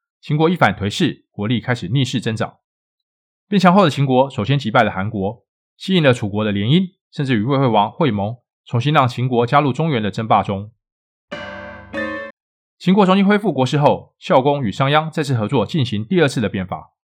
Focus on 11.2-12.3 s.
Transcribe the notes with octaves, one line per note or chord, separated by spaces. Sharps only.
F#1 D2 G2 D5
A3 D#4 C5 C#5 A6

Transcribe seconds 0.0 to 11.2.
秦国一反颓势，国力开始逆势增长。变强后的秦国首先击败了韩国，吸引了楚国的联姻，甚至与魏惠王会盟，重新让秦国加入中原的争霸中。